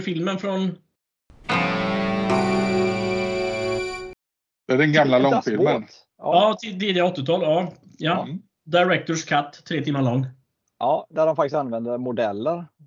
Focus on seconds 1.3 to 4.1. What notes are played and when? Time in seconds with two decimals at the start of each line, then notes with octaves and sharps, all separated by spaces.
1.49 A2 C#3 F3 G3 B3
2.30 C3 F#4 D7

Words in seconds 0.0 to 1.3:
Filmen från